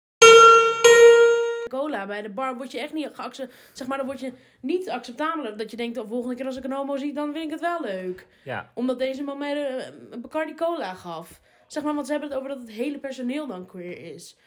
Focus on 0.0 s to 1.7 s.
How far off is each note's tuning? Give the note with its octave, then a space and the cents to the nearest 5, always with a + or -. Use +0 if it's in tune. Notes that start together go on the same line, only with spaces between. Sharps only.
A#4 -35
A#4 +5